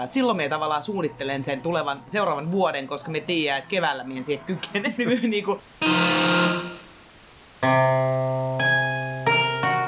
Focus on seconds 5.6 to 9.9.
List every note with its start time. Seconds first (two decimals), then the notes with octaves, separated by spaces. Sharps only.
5.82 F3 D#4
7.63 C3
8.59 G#5
9.26 A#4
9.63 F#4